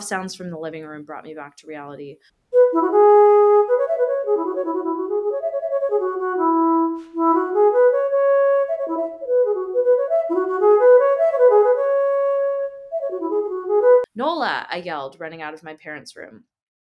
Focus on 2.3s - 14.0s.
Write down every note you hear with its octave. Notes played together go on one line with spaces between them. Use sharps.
B4
E4
F#4
G#4
B4
C#5
E5
B4
C#5
G#4
E4
F#4
C#5
E4
F#4
E4
F#4
G#4
G#4
C#5
E5
C#5
E5
C#5
C#5
G#4
F#4
F#4
E4
E4
F#4
G#4
B4
C#5
C#5
E5
C#5
E4
E5
C#5
B4
G#4
F#4
B4
B4
C#5
E5
E4
F#4
F#4
G#4
B4
C#5
E5
C#5
B4
G#4
B4
C#5
E5
C#5
F#4
E4
G#4
G#4
F#4
G#4
B4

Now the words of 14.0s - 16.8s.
Nola! I yelled, running out of my parents' room.